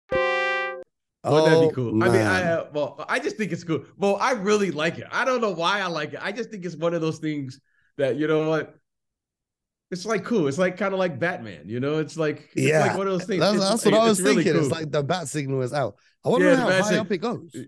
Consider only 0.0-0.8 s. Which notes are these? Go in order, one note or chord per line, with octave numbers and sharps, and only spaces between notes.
F#4 G4 C5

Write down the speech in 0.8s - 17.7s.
Wouldn't oh, that be cool? Man. I mean, I uh, well, I just think it's cool. Well, I really like it. I don't know why I like it. I just think it's one of those things that you know what. It's like cool. It's like kind of like Batman, you know. It's like it's yeah, like one of those things. That's, that's what I was thinking. Really cool. It's like the bat signal is out. I wonder yeah, how high sig- up it goes.